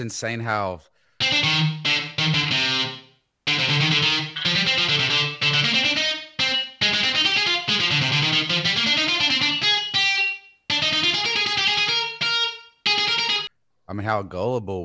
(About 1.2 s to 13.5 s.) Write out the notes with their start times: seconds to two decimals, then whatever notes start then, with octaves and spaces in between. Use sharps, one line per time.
1.22 C4
1.32 D4
1.44 D#3
1.86 D3
2.19 D#3
2.35 D3
2.52 C3
3.48 D3
3.59 C3
3.69 D3
3.80 D#3
3.91 D3
4.03 D#3
4.46 F3
4.55 G3
4.67 C4
4.78 F3
4.89 D3
5.00 C3
5.10 D3
5.43 D3
5.54 D3
5.64 A#3
5.74 C4
5.85 D4
5.97 D#4
6.40 C4
6.82 G#3
6.94 G#3
7.04 C4
7.16 D#4
7.26 G4
7.37 G#4
7.47 F4
7.69 G#3
7.80 F3
7.91 D3
8.02 C3
8.13 D3
8.23 D#3
8.33 D#3
8.50 F3
8.66 G3
8.77 A#3
8.87 D4
8.98 D#4
9.09 F4
9.21 D4
9.30 C4
9.42 D4
9.63 G#4
9.95 G4
10.70 D4
10.82 D#4
10.93 D#4
11.04 F4
11.14 G#4
11.26 A#4
11.36 G#4
11.47 G#4
11.58 G4
11.68 G#4
11.78 G#4
11.89 A#4
12.23 A#4
12.87 G#4
12.98 G#4
13.08 A#4
13.19 A#4
13.29 G#4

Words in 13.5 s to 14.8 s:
I mean, how gullible